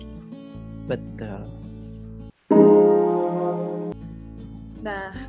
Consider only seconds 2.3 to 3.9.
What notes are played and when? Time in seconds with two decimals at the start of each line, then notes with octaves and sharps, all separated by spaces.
2.51 F3 G#3 D#4 A#5